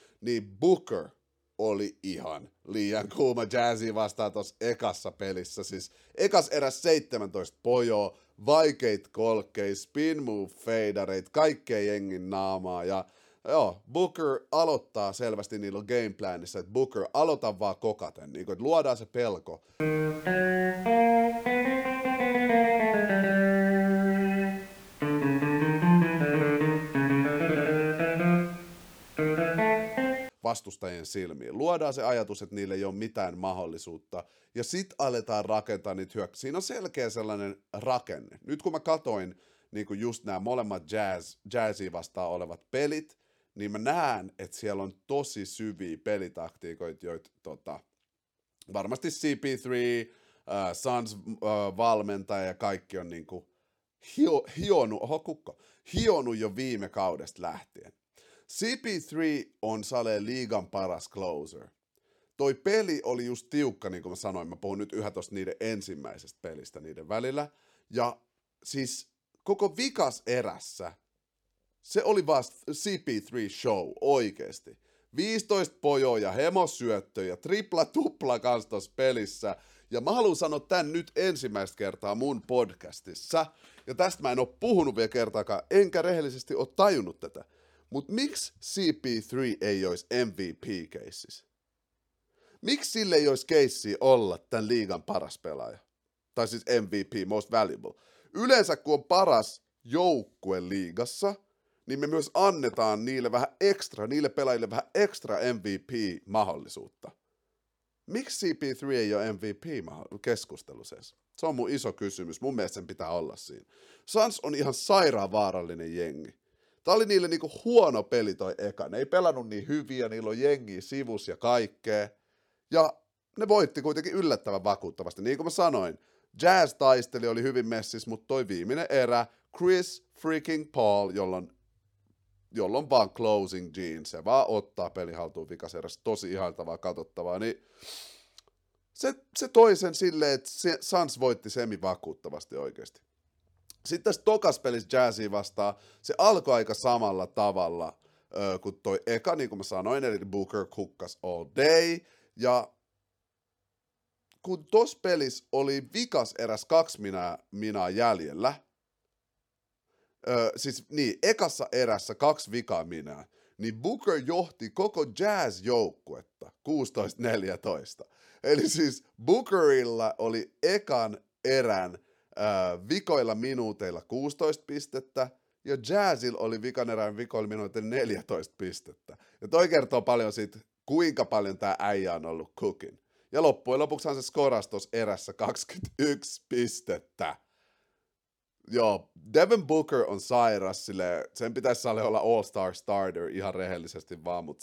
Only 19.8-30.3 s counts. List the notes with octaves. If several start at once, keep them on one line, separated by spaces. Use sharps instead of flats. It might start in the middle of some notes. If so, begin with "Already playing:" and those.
Already playing: D#3
F#3
A#3
B3
C4
C4
C4
B3
B3
A#3
A#3
A3
G#3
G3
G3
D3
C#3
D3
D#3
F3
E3
D3
D#3
D3
D#3
C#3
C#3
D3
E3
D#3
D3
D#3
E3
F3
D#3
E3
A3
C4